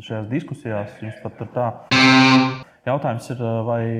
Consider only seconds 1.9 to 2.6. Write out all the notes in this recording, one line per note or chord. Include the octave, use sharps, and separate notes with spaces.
C3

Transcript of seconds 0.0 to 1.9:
diskusijās. Jums pat ir tā